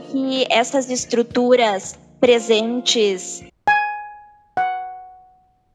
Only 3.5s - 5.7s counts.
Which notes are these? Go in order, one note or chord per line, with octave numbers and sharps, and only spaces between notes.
G#5
F#5